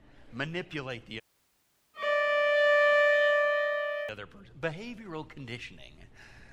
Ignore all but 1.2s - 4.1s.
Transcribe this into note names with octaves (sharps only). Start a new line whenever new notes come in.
D5 D#5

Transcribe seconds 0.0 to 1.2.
Manipulate the